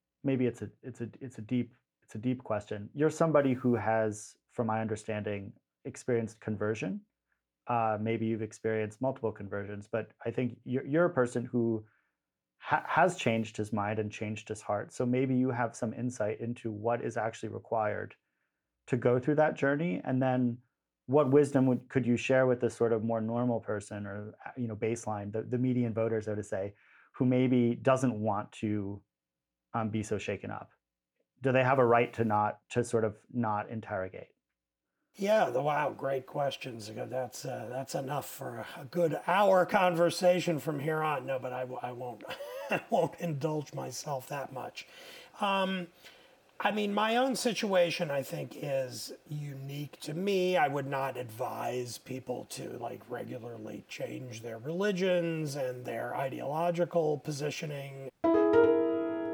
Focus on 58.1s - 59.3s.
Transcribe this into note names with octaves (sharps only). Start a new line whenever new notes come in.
E4
G#4
A#4
A#4